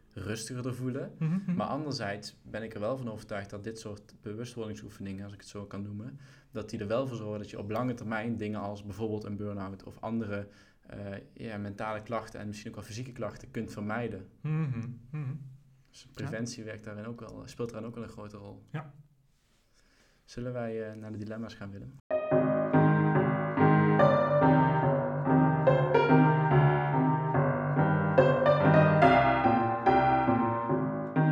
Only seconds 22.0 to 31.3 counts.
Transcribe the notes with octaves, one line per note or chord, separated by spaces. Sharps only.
D#5
G#1
G#2 D#3
G#1
G#2 D#3
G1 D5
F2 C3 D#3
G1
F2 C3 D#3
D2 C5
A#4
C3 D#3
D2
C3 D#3
G1
G2 D#3
G1 C5
D5
G2 D#3
D#5
C2 F5
A#2 G5
C2 G5
A#2
G#1
D#3